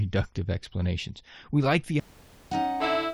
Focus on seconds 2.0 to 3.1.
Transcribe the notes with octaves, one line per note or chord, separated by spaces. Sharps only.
C#4 D#4 F#5
D3 E4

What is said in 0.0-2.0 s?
reductive explanations. We like the